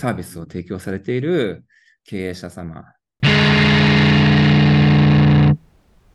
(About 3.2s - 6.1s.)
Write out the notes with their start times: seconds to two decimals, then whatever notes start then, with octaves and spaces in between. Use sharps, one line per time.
3.24 D3 G#3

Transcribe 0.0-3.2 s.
サービスを提供されている経営者様